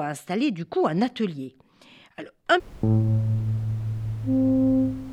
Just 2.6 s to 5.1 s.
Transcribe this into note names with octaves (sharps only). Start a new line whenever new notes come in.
A2
C4